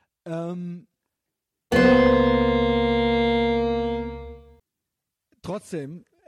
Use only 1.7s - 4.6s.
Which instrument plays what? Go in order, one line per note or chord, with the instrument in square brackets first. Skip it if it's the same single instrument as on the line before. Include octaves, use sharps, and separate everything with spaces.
[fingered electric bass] C#2 [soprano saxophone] A#3 [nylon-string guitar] B3 C5